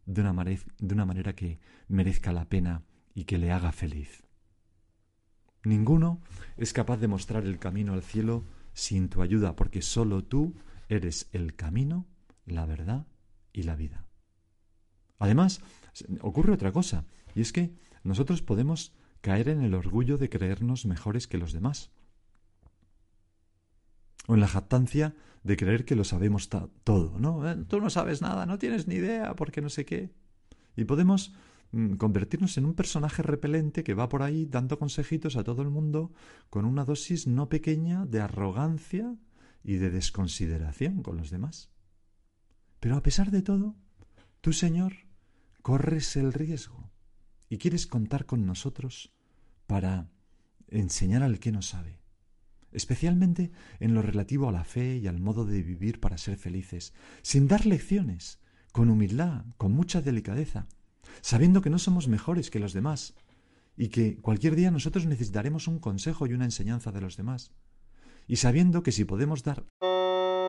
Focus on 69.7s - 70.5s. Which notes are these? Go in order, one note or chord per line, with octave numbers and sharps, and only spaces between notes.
F#3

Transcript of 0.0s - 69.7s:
de una, de una manera que merezca la pena y que le haga feliz? Ninguno es capaz de mostrar el camino al cielo sin tu ayuda, porque sólo tú eres el camino, la verdad y la vida. Además, ocurre otra cosa, y es que nosotros podemos caer en el orgullo de creernos mejores que los demás, o en la jactancia de creer que lo sabemos todo, ¿no? Eh, tú no sabes nada, no tienes ni idea, porque no sé qué. Y podemos mm, convertirnos en un personaje repelente que va por ahí dando consejitos a todo el mundo con una dosis no pequeña de arrogancia y de desconsideración con los demás. Pero a pesar de todo, tú, Señor, corres el riesgo y quieres contar con nosotros para enseñar al que no sabe, especialmente en lo relativo a la fe y al modo de vivir para ser felices, sin dar lecciones, con humildad, con mucha delicadeza, sabiendo que no somos mejores que los demás y que cualquier día nosotros necesitaremos un consejo y una enseñanza de los demás, y sabiendo que si podemos dar